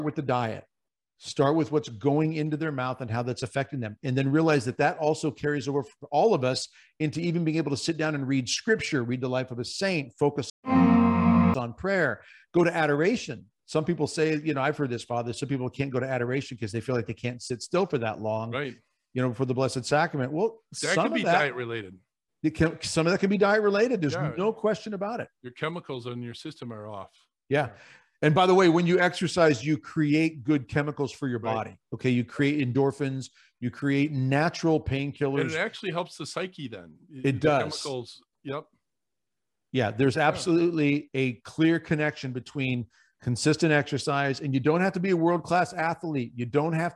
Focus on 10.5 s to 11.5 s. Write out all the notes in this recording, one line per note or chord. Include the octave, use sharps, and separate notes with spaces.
F#2 F3 A#3 C4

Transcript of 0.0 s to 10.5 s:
with the diet. Start with what's going into their mouth and how that's affecting them. And then realize that that also carries over for all of us into even being able to sit down and read scripture, read the life of a saint, focus